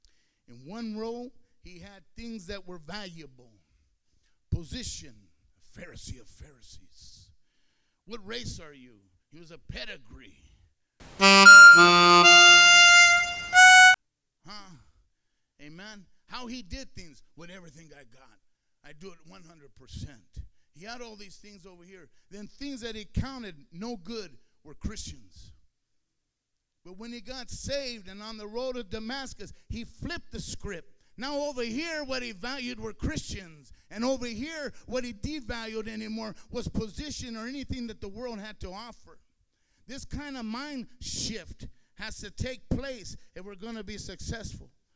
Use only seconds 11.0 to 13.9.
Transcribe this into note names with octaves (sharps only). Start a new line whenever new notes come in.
G3
F6
F3
F5
F#5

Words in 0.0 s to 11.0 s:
In one row, he had things that were valuable position, Pharisee of Pharisees. What race are you? He was a pedigree.